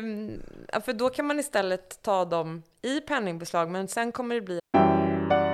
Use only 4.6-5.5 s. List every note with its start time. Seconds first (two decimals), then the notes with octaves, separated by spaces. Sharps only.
4.74 F#2 E3 G3 E5 G5
5.30 D5 F#5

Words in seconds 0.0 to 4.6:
ja, för då kan man istället ta dem i penningbeslag, men sen kommer det bli